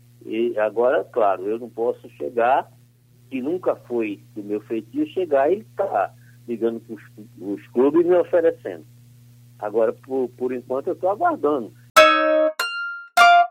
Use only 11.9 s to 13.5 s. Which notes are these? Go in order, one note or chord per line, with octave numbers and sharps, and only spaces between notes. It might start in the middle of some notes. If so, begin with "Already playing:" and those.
D#4 C#5 E6
F6
F4 F5 D6